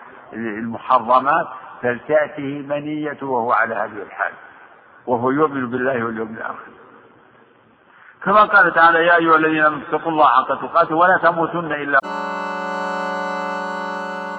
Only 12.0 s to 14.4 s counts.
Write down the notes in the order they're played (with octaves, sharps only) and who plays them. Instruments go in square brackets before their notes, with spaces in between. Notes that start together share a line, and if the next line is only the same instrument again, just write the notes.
[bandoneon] F#3 G#3 D4 E6 F#6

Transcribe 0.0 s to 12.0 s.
المحرمات فلتأته منيته وهو على هذه الحال. وهو يؤمن بالله واليوم الآخر. كما قال تعالى يا أيها الذين آمنوا اتقوا الله حق تقاته ولا تموتن إلا